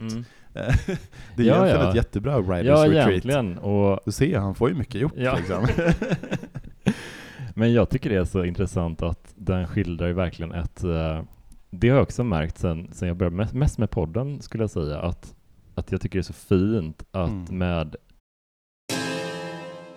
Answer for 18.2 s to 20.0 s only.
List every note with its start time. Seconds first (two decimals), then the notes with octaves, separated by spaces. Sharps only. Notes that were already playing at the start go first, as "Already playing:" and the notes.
18.89 F2 E3 C4 D4 C5 G#5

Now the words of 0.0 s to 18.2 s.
Mm. det är Ja, egentligen ja. ett jättebra writers Ja, retreat. egentligen. Och Du ser, han får ju mycket gjort Ja. liksom. Men jag tycker det är så intressant att den skildrar ju verkligen ett... eh, Det har jag också märkt sen, sen jag började mest, med podden, skulle jag säga, att, att jag tycker det är så fint att Mm. med